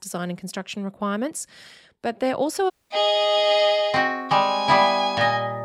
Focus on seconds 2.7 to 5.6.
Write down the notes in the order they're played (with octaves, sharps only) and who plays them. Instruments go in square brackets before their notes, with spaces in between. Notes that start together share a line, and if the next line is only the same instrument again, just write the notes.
[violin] G#4 D#5
[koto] C4 F#4
[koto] G3 G#3 [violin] G#5
[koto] G3 B3 E4
A#2 D#5